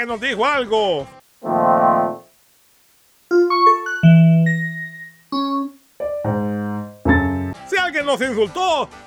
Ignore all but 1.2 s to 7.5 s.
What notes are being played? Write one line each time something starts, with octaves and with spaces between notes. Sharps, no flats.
A#2 D#3 F3 A3 A#3 C4
F4
C#6
A4
F#6
E3
A#6
C#4
D5
G#2
F#2 C#3 A4 A6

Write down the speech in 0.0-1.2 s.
nos dijo algo.